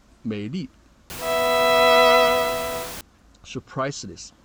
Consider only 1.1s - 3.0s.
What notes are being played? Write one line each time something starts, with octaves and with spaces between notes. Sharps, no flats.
B3 E5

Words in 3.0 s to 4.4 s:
是 priceless，